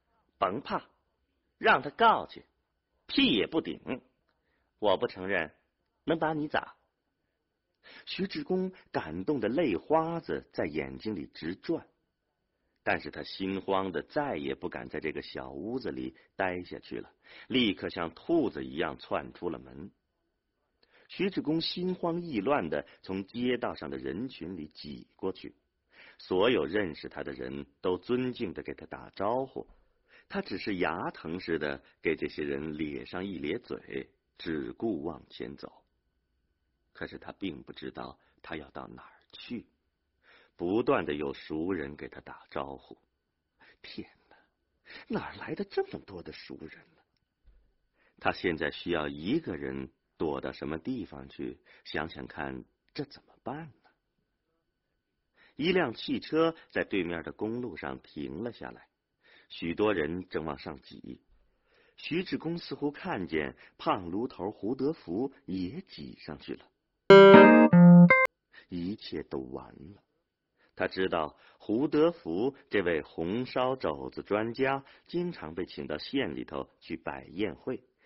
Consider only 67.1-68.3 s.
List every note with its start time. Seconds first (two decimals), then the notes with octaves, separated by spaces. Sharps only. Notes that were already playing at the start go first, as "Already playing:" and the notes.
Already playing: G3
67.34 A#3 D#4 G#4 C5
67.73 F3
68.10 C5